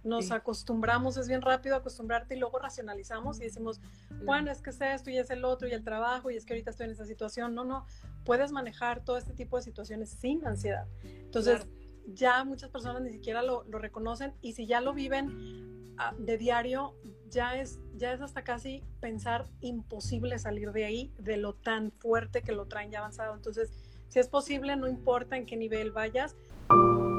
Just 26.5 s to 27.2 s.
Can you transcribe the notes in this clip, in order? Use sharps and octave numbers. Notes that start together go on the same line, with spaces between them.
A#2 G3 D6